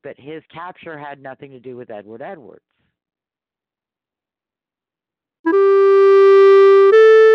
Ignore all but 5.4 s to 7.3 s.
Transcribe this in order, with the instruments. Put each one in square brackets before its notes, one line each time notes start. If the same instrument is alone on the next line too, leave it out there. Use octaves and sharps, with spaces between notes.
[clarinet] E4
G4
A4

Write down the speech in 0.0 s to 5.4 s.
but his capture had nothing to do with Edward Edwards.